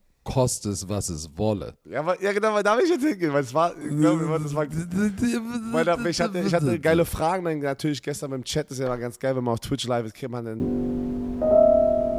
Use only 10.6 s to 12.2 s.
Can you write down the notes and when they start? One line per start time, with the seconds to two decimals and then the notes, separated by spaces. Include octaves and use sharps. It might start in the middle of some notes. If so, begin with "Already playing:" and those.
Already playing: G2 D3 F3 B3
11.42 D#5
11.51 E5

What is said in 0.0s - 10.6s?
koste es, was es wolle. Ja, weil, ja genau, weil da will ich jetzt hingehen, weil es war, ich glaube, das war Weil da, ich, hatte, ich hatte geile Fragen, dann natürlich gestern beim Chat, das ist ja mal ganz geil, wenn man auf Twitch live ist, kriegt man dann